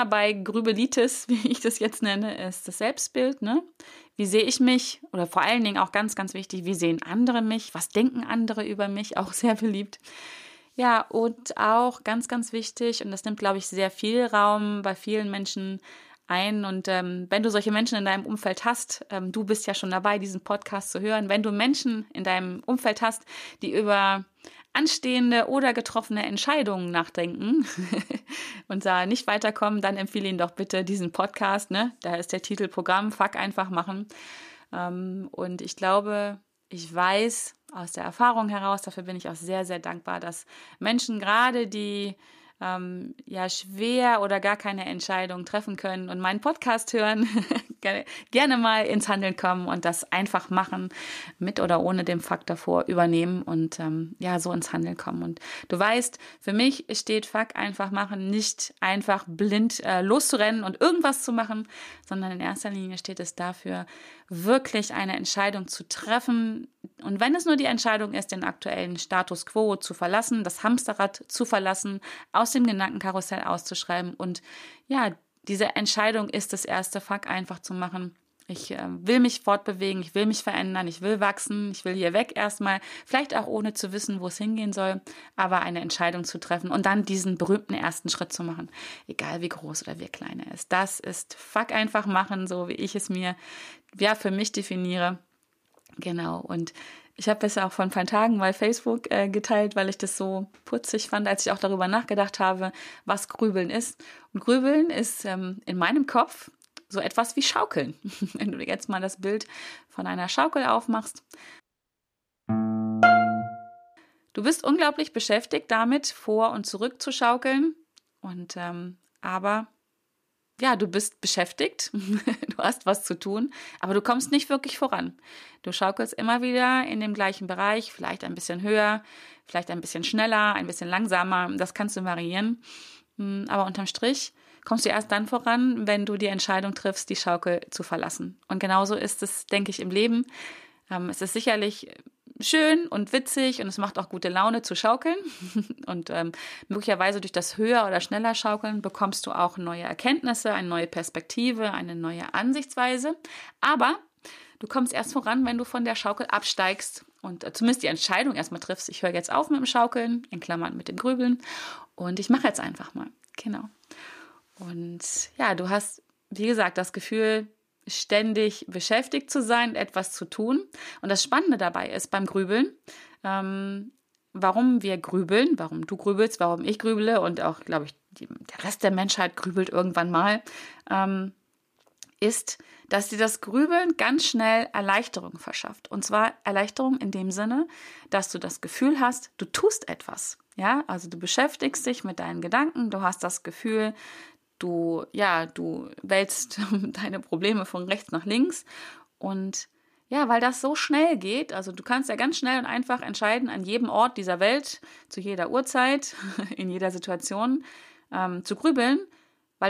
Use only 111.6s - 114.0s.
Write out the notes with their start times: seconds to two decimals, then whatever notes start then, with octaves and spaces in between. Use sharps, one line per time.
112.49 A2
113.03 F5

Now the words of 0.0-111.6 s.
bei Grübelitis, wie ich das jetzt nenne, ist das Selbstbild. Ne? Wie sehe ich mich? Oder vor allen Dingen auch ganz, ganz wichtig, wie sehen andere mich? Was denken andere über mich? Auch sehr beliebt. Ja, und auch ganz, ganz wichtig, und das nimmt, glaube ich, sehr viel Raum bei vielen Menschen ein. Und ähm, wenn du solche Menschen in deinem Umfeld hast, ähm, du bist ja schon dabei, diesen Podcast zu hören, wenn du Menschen in deinem Umfeld hast, die über anstehende oder getroffene Entscheidungen nachdenken und da nicht weiterkommen, dann empfehle ihnen doch bitte diesen Podcast. Ne? Da ist der Titel Programm Fuck einfach machen. Ähm, und ich glaube, ich weiß aus der Erfahrung heraus, dafür bin ich auch sehr, sehr dankbar, dass Menschen gerade, die ähm, ja schwer oder gar keine Entscheidung treffen können und meinen Podcast hören, gerne mal ins Handeln kommen und das einfach machen, mit oder ohne dem Fuck davor übernehmen und ähm, ja, so ins Handeln kommen. Und du weißt, für mich steht Fuck einfach machen nicht einfach blind äh, loszurennen und irgendwas zu machen, sondern in erster Linie steht es dafür, wirklich eine Entscheidung zu treffen. Und wenn es nur die Entscheidung ist, den aktuellen Status quo zu verlassen, das Hamsterrad zu verlassen, aus dem Gedankenkarussell auszuschreiben und ja, diese Entscheidung ist das erste Fuck einfach zu machen. Ich äh, will mich fortbewegen, ich will mich verändern, ich will wachsen, ich will hier weg erstmal, vielleicht auch ohne zu wissen, wo es hingehen soll, aber eine Entscheidung zu treffen und dann diesen berühmten ersten Schritt zu machen, egal wie groß oder wie klein er ist. Das ist Fuck einfach machen, so wie ich es mir ja für mich definiere. Genau und ich habe es auch vor ein paar Tagen mal Facebook äh, geteilt, weil ich das so putzig fand, als ich auch darüber nachgedacht habe, was Grübeln ist. Und Grübeln ist ähm, in meinem Kopf so etwas wie Schaukeln. Wenn du jetzt mal das Bild von einer Schaukel aufmachst.